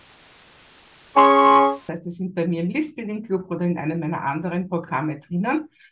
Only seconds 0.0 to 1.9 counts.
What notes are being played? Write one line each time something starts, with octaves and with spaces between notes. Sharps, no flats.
C#4 G#4 G#5 C6 C#6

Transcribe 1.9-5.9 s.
heißt, die sind bei mir im Listbuilding Club oder in einem meiner anderen Programme drinnen.